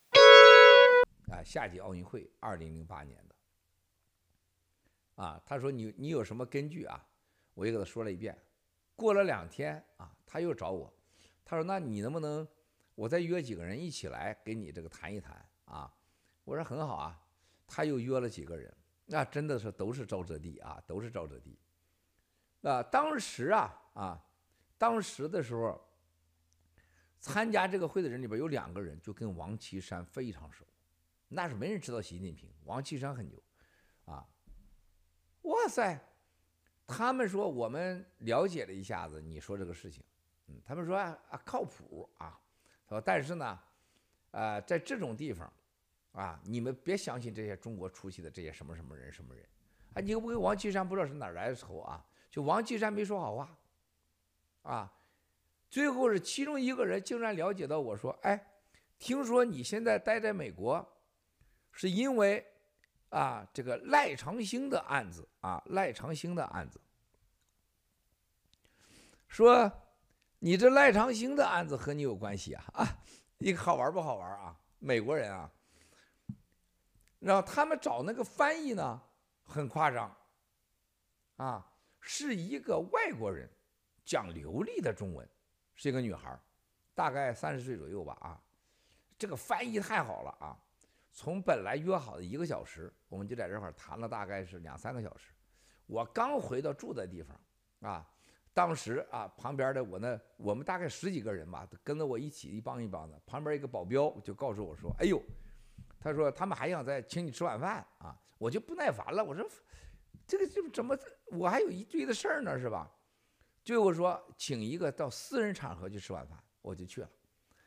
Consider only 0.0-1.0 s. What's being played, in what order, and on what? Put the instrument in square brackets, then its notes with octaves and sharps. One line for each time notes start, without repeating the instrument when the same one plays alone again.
[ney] A4 [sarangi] B4 [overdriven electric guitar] C#5